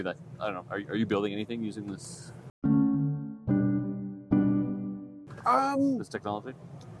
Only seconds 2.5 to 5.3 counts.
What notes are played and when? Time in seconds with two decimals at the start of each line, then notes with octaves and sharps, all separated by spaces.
2.64 D3 A3 C#4
3.47 B2 G3 B3 D4
4.31 B2 G3 B3 D4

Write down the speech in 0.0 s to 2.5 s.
that I don't know. Are, are you building anything using this